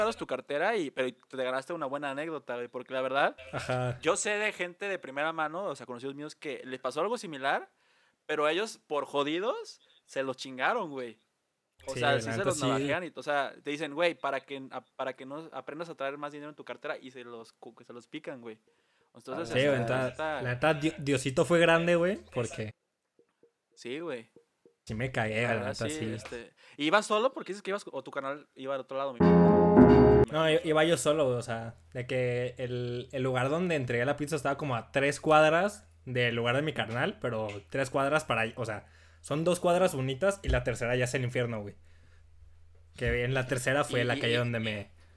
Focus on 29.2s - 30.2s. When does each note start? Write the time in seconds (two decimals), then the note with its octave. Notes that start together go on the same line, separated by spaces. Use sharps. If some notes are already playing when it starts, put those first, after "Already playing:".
Already playing: F2 F3 G#3
29.44 F2 F3 G#3
29.76 C#2 B2 G#3 D#4